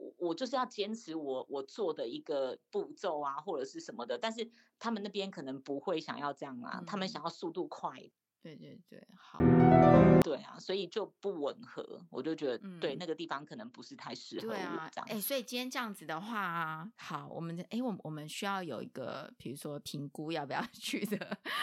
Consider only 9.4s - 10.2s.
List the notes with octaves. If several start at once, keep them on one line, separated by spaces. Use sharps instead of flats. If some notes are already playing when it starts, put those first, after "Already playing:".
Already playing: E1 E2 C3 E3
F#5
E5
D5
E2 B2 G3 C5